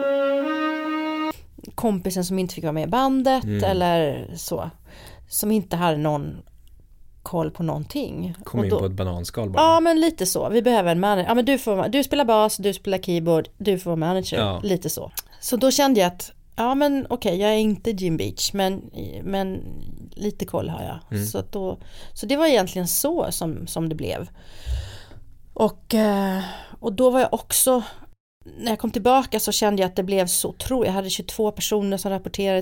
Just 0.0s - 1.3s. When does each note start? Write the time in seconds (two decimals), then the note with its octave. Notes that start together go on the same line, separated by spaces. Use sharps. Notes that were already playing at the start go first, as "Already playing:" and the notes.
Already playing: C#4
0.44 D#4
0.89 D#4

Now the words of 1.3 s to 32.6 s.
kompisen som inte fick vara med i bandet mm. eller så. Som inte hade någon koll på någonting. Kom in då, på ett bananskal bara. Ja men lite så. Vi behöver en manager. Ja men du, får, du spelar bas, du spelar keyboard, du får vara manager. Ja. Lite så. Så då kände jag att Ja men okej, okay, jag är inte Jim Beach men, men lite koll har jag. Mm. Så, då, så det var egentligen så som, som det blev. Och, eh, och då var jag också, när jag kom tillbaka så kände jag att det blev så otroligt, jag hade 22 personer som rapporterade